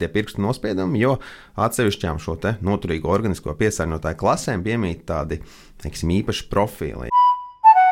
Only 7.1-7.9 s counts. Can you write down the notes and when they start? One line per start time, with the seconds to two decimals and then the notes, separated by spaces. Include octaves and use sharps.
7.11 B5
7.64 A5
7.75 F#5